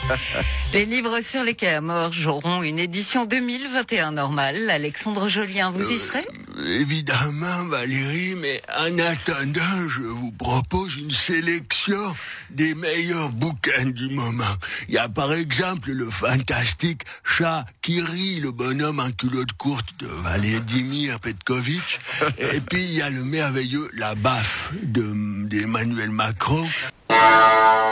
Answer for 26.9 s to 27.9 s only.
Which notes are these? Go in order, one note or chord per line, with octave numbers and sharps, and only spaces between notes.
A2